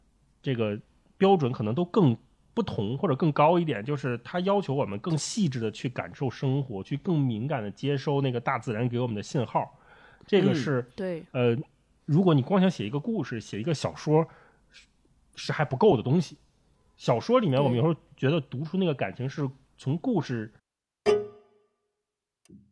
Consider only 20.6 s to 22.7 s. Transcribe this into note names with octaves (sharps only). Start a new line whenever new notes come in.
G#3 A#3 G4 G#4 B4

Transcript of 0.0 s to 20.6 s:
这个标准可能都更不同或者更高一点，就是他要求我们更细致的去感受生活，去更敏感的接收那个大自然给我们的信号。这个是对呃，如果你光想写一个故事、写一个小说是还不够的东西。小说里面我们有时候觉得读出那个感情是从故事